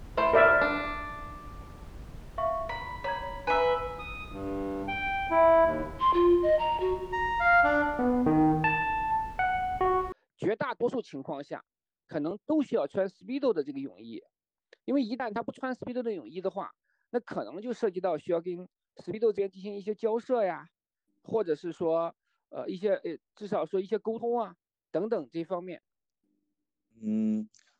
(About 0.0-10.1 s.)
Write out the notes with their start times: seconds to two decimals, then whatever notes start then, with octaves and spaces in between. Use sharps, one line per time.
0.17 A3 E4 C5
0.33 A#4 D5 E5
0.61 D4
2.38 E5 F5 C#6
2.69 A#5 B5
3.04 C#5 A#5 B5 G#6
3.47 B4 E5 G#5 A#5
3.99 D#6
4.32 G2
4.88 G5
5.30 E4
5.66 D#2
6.00 C6
6.14 F4
6.43 D#5
6.59 A#5
6.80 F#4
7.13 A#5
7.40 F5
7.64 D4
7.99 B3
8.26 D#3
8.64 A5
9.39 F#5
9.81 F#4